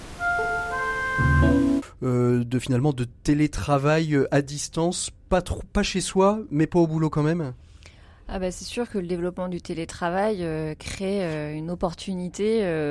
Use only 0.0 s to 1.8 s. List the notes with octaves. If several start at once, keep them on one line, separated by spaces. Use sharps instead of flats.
F5
A4
C5
D#2 A#2 C#3
B3 C#4 E4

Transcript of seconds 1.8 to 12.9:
euh, de, finalement de télétravail euh, à distance, pas trop, pas chez soi, mais pas au boulot quand même? Ah bah c'est sûr que le développement du télétravail euh, crée une opportunité